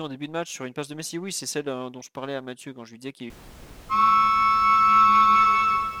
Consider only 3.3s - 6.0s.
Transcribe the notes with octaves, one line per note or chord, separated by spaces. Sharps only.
C#6 E6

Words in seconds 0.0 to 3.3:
en début de match sur une passe de Messi. Oui, c'est celle euh, dont je parlais à Mathieu quand je lui disais qu'il a